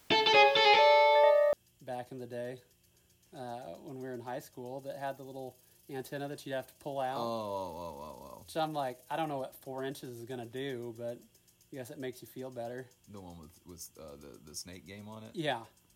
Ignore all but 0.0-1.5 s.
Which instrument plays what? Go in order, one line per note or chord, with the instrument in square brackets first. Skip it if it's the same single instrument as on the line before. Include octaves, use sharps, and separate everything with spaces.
[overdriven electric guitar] A4
A4
[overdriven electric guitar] G#4 [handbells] C#5
[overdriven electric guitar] A4
G#4
A4
[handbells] D5
D5
D#5